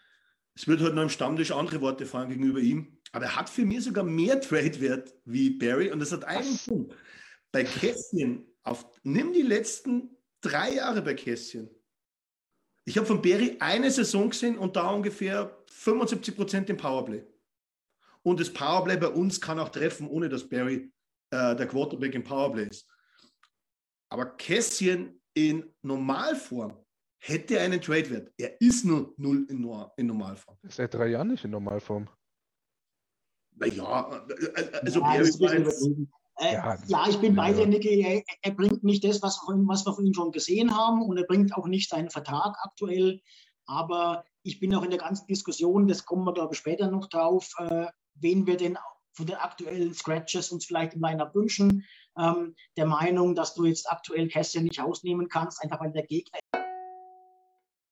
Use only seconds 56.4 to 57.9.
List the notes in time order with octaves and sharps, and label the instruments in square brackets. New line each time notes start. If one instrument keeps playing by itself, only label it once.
[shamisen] F#4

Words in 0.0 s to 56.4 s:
es wird halt noch im Stammtisch andere Worte fallen gegenüber ihm, aber er hat für mich sogar mehr Trade-Wert wie Barry und das hat einen Punkt. Bei Kässchen, auf, nimm die letzten drei Jahre bei Kässchen. Ich habe von Barry eine Saison gesehen und da ungefähr 75 Prozent im Powerplay. Und das Powerplay bei uns kann auch treffen, ohne dass Barry äh, der Quarterback im Powerplay ist. Aber Kässchen in Normalform hätte einen Trade-Wert. Er ist nur null in, in Normalform. Seit drei Jahren nicht in Normalform. Naja, also ja, äh, ja, ja, ich bin bei dir, Niki. Er, er, bringt nicht das, was, was wir von ihm schon gesehen haben und er bringt auch nicht seinen Vertrag aktuell. Aber ich bin auch in der ganzen Diskussion, das kommen wir, glaube ich, später noch drauf, äh, wen wir denn von den aktuellen Scratches uns vielleicht im Line-Up wünschen ähm, der Meinung, dass du jetzt aktuell Kässchen nicht ausnehmen kannst, einfach weil der Gegner